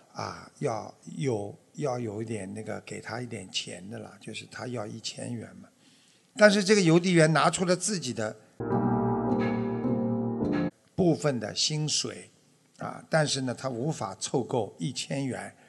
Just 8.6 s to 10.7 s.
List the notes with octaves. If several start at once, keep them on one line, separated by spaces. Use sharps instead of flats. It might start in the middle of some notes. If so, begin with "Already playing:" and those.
Already playing: B1 A#2 G3
B1 A#2 G3
A#2 G3 C4
A#2 G3 C4
D2 D3 F3 G#3